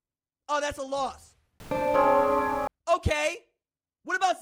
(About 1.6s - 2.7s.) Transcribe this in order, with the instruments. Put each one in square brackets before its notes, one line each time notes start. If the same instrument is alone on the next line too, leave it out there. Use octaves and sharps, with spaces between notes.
[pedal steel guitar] D4 [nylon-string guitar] C5 D5
[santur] G#3 C4 C#4 [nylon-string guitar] C#5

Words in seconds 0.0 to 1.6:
Oh, that's a loss.